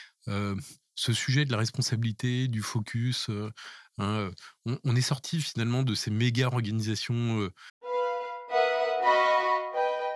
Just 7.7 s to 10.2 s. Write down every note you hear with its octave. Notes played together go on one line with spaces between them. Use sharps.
B4 F5
A#4 B4 E5 F#5 D#6
F#4 D#5 F5 B5 C#6
B4 D#5 G5